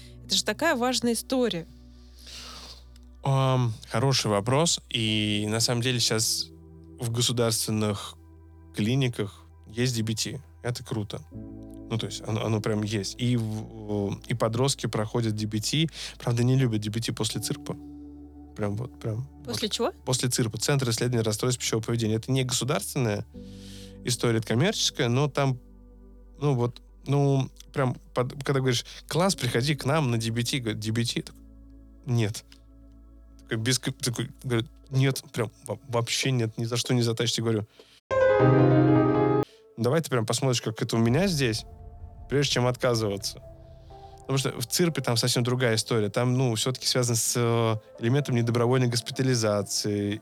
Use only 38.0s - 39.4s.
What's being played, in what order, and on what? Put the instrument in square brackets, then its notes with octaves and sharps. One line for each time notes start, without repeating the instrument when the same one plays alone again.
[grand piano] C5
B4
G#4
C3 D#3 D#4 G4
F4
D#4
F4
G#4
C3 D#3 D#4 G4
G4
F4 G#4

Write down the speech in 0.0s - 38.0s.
Это же такая важная история. Ам, хороший вопрос. И на самом деле сейчас в государственных клиниках есть DBT. Это круто. Ну, то есть оно, оно прям есть. И, и подростки проходят DBT. Правда, не любят DBT после цирка. Прям вот, прям. После чего? после ЦИРПа, Центр исследования расстройств пищевого поведения. Это не государственная история, это коммерческая, но там, ну вот, ну, прям, под- когда говоришь, класс, приходи к нам на DBT, говорит, DBT? Нет. Такой, без, ко- такой, говорит, нет, прям во- вообще нет, ни за что не затащите. Говорю,